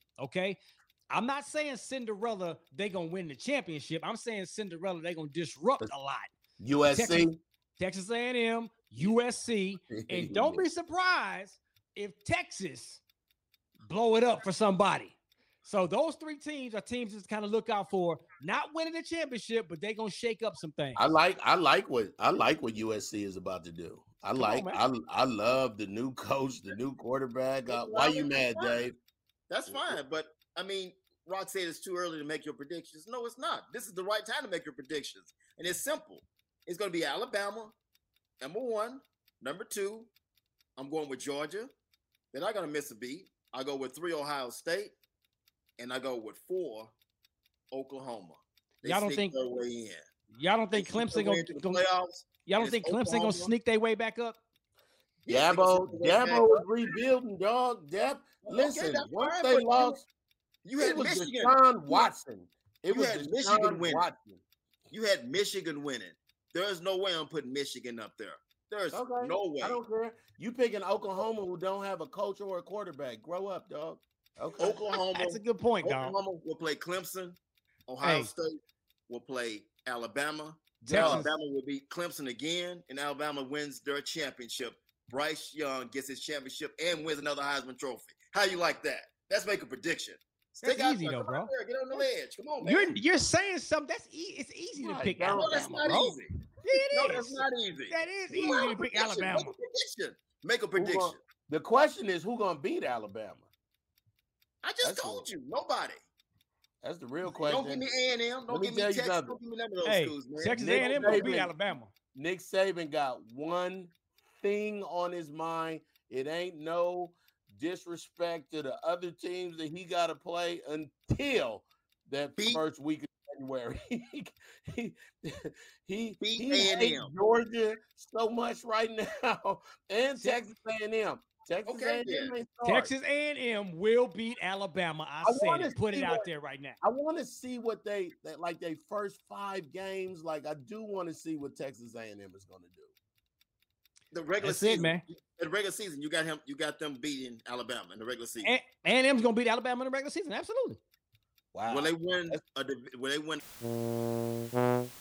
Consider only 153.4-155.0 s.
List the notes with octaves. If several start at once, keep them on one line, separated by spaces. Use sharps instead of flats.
A#2
B2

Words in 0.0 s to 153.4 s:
Okay. I'm not saying Cinderella they gonna win the championship. I'm saying Cinderella they gonna disrupt a lot. USC. Texas A&M, USC, and don't be surprised if Texas blow it up for somebody. So those three teams are teams to kind of look out for, not winning the championship, but they're gonna shake up some things. I like I like what I like what USC is about to do. I Come like. man. I I love the new coach, the new quarterback. Uh, why you mad, Dave? That's fine, but I mean, Rock said it's too early to make your predictions. No, it's not. This is the right time to make your predictions, and it's simple. It's going to be Alabama, number one. Number two, I'm going with Georgia. They're not going to miss a beat. I go with three Ohio State, and I go with four Oklahoma. They Y'all don't think- their way in? Y'all don't think They Clemson gonna, the gonna playoffs. y'all don't It's think Clemson gonna sneak their way back up? Yeah, they can Dabo, sneak their way Dabo was back up. rebuilding, dog. Deb, listen, that's once fine, they but you- lost, You it had was Michigan. Deshaun Watson. It You was had Deshaun Michigan winning. Watson. You had Michigan winning. There's no way I'm putting Michigan up there. There's Okay, no way. I don't care. You picking Oklahoma who don't have a coach or a quarterback. Grow up, dog. Okay. Oklahoma. That's a good point, dog. Oklahoma will play Clemson. Ohio Hey. State will play Alabama. Texas- Alabama will beat Clemson again, and Alabama wins their championship. Bryce Young gets his championship and wins another Heisman Trophy. How you like that? Let's make a prediction. That's Stick easy though, bro. there. Get on the ledge. Come on, man. You're you're saying something that's e- it's easy to pick no, no, that's not bro. easy. Yeah, it No, is. that's not easy. That is easy to pick. Alabama. Make a prediction. Make a Who gonna- prediction. the question is who gonna beat Alabama? I just That's told it. you. Nobody. That's the real question. Don't give me A and M. Don't give me tell you Texas. Don't give me none of those Hey, schools, man. Texas A&M gonna beat Alabama. Nick Saban got one thing on his mind. It ain't no disrespect to the other teams that he got to play until that Beat- first week of January. he he he, Beat he hates Georgia so much right now, and Texas A&M. Texas Okay, A&M then. Texas A&M will beat Alabama. I, I said it. Put see it out what- there right now. I want to see what they that like they first five games. Like I do want to see what Texas A&M is going to do. The regular That's it, season, man. In the regular season, you got him. You got them beating Alabama in the regular season. A- A&M's gonna beat Alabama in the regular season. Absolutely. Wow. Will they win? A, will they win?